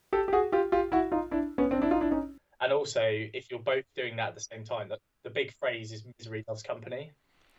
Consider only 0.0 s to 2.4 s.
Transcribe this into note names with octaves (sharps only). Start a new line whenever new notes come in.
G4 A4
G4
F#4 G#4
F4 G4
F4 G4
E4 F#4
D#4 F4
D4 E4
B3 C#4
C4 D4
D4 E4
D#4 F4
D4 E4
C#4 D#4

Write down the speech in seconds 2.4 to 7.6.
and also if you're both doing that at the same time, the, the big phrase is misery loves company.